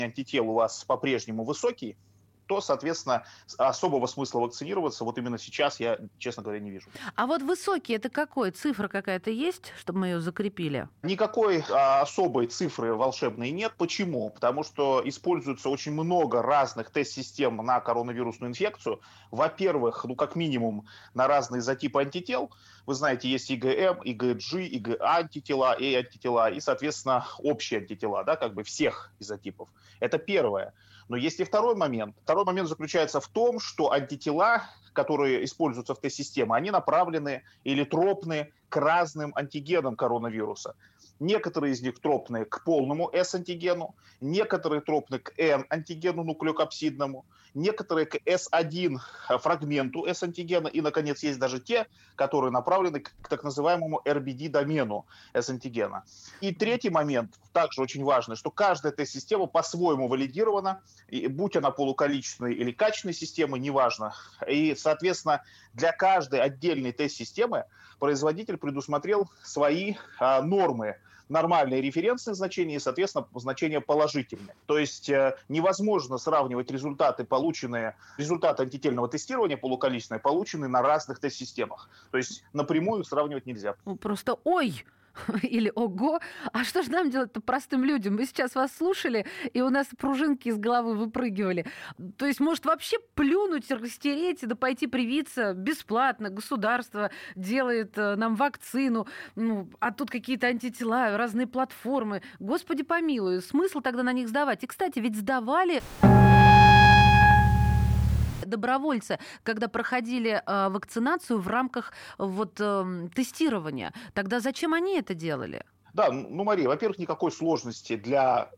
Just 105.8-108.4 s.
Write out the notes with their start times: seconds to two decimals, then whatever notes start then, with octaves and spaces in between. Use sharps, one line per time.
106.03 D1 B2 G3 G#5